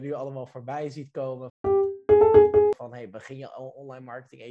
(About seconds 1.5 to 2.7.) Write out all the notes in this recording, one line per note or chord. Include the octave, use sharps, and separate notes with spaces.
G4
G#4
A4
G#4
G#4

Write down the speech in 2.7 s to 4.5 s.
van, hey, begin je al online marketing